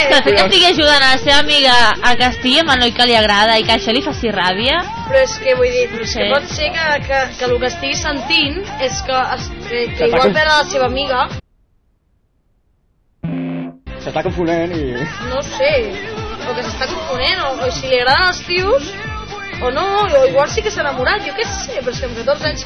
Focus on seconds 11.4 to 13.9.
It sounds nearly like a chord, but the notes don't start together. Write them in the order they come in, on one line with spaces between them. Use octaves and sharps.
E3 C#4 C4